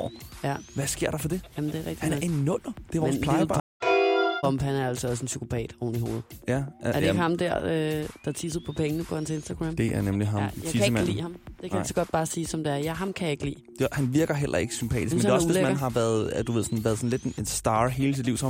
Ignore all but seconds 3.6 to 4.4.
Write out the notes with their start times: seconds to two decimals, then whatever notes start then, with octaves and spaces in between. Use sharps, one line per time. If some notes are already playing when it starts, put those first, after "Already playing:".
3.82 E4 F#4 G4 B4 F5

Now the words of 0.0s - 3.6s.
år. Ja, Hvad sker der for det? jamen det er rigtigt. Han er en nuller. Det er vores Men plejebarn.